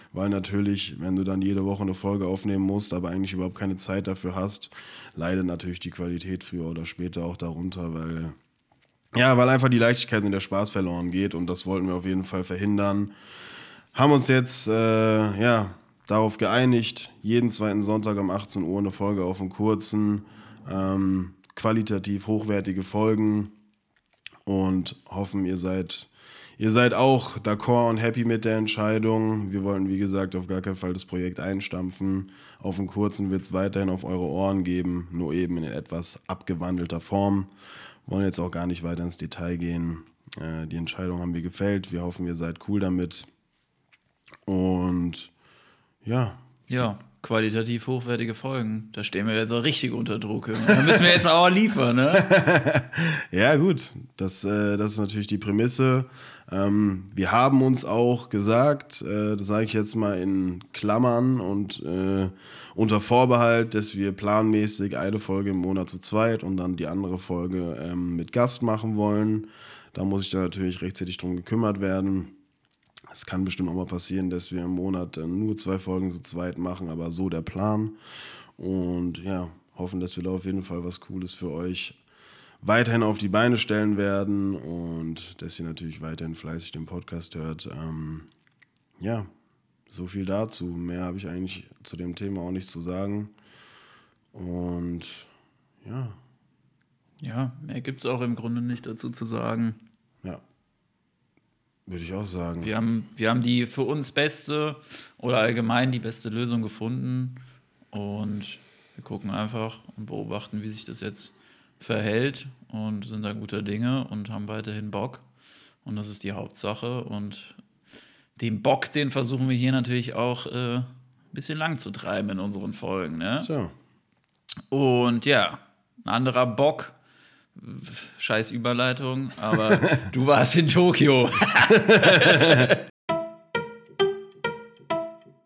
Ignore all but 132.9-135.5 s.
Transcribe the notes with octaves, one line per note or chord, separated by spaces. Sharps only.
E4
A#4
G4
A#4
E4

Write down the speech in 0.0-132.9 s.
Weil natürlich, wenn du dann jede Woche eine Folge aufnehmen musst, aber eigentlich überhaupt keine Zeit dafür hast, leidet natürlich die Qualität früher oder später auch darunter, weil Ja, weil einfach die Leichtigkeit und der Spaß verloren geht und das wollten wir auf jeden Fall verhindern. Haben uns jetzt, äh, ja, darauf geeinigt, jeden zweiten Sonntag um 18 Uhr eine Folge auf dem kurzen, ähm, qualitativ hochwertige Folgen und hoffen, ihr seid, ihr seid auch d'accord und happy mit der Entscheidung. Wir wollen, wie gesagt, auf gar keinen Fall das Projekt einstampfen. Auf dem kurzen wird es weiterhin auf eure Ohren geben, nur eben in etwas abgewandelter Form. Wollen jetzt auch gar nicht weiter ins Detail gehen. Äh, die Entscheidung haben wir gefällt. Wir hoffen, ihr seid cool damit. Und ja. Ja, qualitativ hochwertige Folgen. Da stehen wir jetzt auch richtig unter Druck. Da müssen wir jetzt auch liefern, ne? ja, gut. Das, äh, das ist natürlich die Prämisse. Ähm, wir haben uns auch gesagt, äh, das sage ich jetzt mal in Klammern und äh, unter Vorbehalt, dass wir planmäßig eine Folge im Monat zu zweit und dann die andere Folge ähm, mit Gast machen wollen. Da muss ich dann natürlich rechtzeitig drum gekümmert werden. Es kann bestimmt auch mal passieren, dass wir im Monat äh, nur zwei Folgen zu zweit machen, aber so der Plan. Und ja, hoffen, dass wir da auf jeden Fall was Cooles für euch weiterhin auf die Beine stellen werden und dass ihr natürlich weiterhin fleißig den Podcast hört. Ähm, ja, so viel dazu. Mehr habe ich eigentlich zu dem Thema auch nicht zu sagen. Und ja. Ja, mehr gibt es auch im Grunde nicht dazu zu sagen. Ja. Würde ich auch sagen. Wir haben, wir haben die für uns beste oder allgemein die beste Lösung gefunden. Und wir gucken einfach und beobachten, wie sich das jetzt verhält und sind da guter Dinge und haben weiterhin Bock. Und das ist die Hauptsache. Und den Bock, den versuchen wir hier natürlich auch äh, ein bisschen lang zu treiben in unseren Folgen. Ne? So. Und ja, ein anderer Bock Scheiß Überleitung, aber du warst in Tokio.